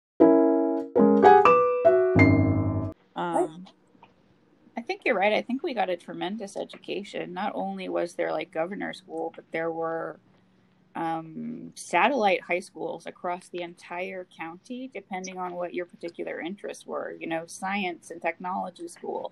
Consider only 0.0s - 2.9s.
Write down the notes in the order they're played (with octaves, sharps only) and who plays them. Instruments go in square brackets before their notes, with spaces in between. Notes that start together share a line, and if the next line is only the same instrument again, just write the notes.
[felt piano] C#4 E4 A#4
G#3 C#4 A#4
G4 G#4 F#5 G#5
B4 D6 E7
F#4 E5
G#1 F#2 C7